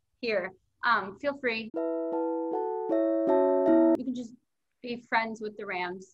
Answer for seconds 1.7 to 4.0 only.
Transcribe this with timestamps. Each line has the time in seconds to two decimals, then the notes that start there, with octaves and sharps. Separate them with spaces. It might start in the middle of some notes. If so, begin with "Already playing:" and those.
1.74 E4 B4 E5 A5
2.12 E4 B4 F#5 A5
2.52 F#4 A4 F#5 A5
2.89 E4 C#5 E5
3.27 C#4 F#4 C#5 E5 A5
3.66 B3 E4 C#5 E5 A5